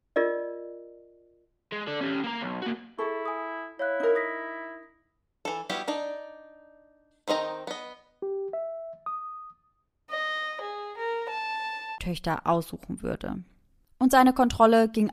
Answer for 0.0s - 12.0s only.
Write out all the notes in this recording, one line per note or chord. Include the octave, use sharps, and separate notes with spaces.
F4 A#4 D5 D#5
G#3
A4 D5
C#4 G4
A#3 A#5
B1
A#3 F#4
E4 G#4 A4 C#6
G#5 D#6
E4 C#5 F5 F#6
D#4 A#4
D#6 A#6 B6
E3 A4
G3 B3 E4 F#4 G4
D4 D#4 D5
D#3 C4 D#4 D#5 A#5
B3 D#5
G4
E5
D#6
D#5
G#4
A#4
A5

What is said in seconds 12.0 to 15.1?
Töchter aussuchen würde. Und seine Kontrolle ging